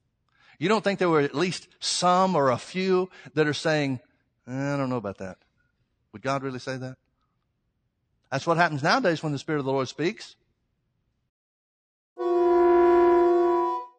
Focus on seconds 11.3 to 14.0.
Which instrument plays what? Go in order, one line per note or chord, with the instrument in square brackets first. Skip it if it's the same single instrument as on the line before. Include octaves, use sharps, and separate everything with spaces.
[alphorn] F4 [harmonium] F#4 B4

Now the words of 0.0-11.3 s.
You don't think there were at least some or a few that are saying, eh, I don't know about that. Would God really say that? That's what happens nowadays when the Spirit of the Lord speaks.